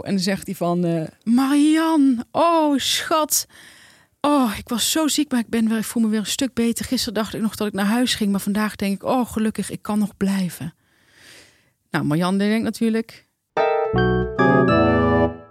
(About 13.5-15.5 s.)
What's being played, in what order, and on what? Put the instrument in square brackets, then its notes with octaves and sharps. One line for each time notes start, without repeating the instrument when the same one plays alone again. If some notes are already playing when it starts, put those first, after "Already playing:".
[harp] A4 E5 [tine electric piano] A#4 D#5 G5
[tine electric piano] B1 F#4 G6
[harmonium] D2 G#4 [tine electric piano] C3 F#3 [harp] D6 G#6
[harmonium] E2 E3 D5 [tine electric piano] A2 [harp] E6